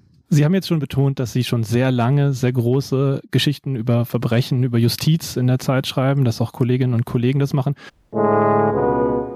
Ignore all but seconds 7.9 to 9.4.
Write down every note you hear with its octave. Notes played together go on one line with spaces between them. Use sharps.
A2 D3 G#3
C#2 B2 B3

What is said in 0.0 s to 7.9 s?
Sie haben jetzt schon betont, dass Sie schon sehr lange, sehr große Geschichten über Verbrechen, über Justiz in der Zeit schreiben, dass auch Kolleginnen und Kollegen das machen.